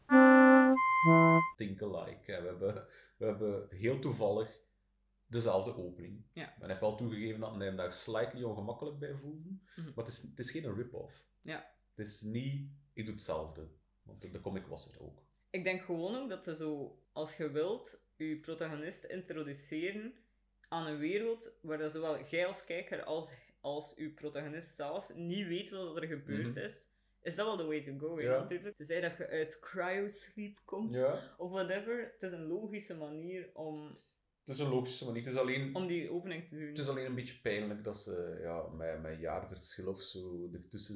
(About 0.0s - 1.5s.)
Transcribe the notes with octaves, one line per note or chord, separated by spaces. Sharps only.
C4 D4
C6
E3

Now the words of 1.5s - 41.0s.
think alike. En we hebben, we hebben heel toevallig dezelfde opening. Ja. En hij heeft wel toegegeven dat hij hem daar slightly ongemakkelijk bij voelde. Mhm. Maar het is, het is geen rip-off. Ja. Het is niet, ik doe hetzelfde. Want de, de comic was er ook. Ik denk gewoon ook dat je zo, als je wilt, je protagonist introduceren aan een wereld waar dat zowel jij als kijker als, als je protagonist zelf niet weet wat er gebeurd Mhm. is, is dat wel the way to go, Ja. natuurlijk. Tenzij dat je uit cryosleep komt, Ja. of whatever. Het is een logische manier om, Het is een logische manier. Het is alleen, om die opening te doen. het is alleen een beetje pijnlijk dat ze ja, met, met jaarverschil of zo ertussen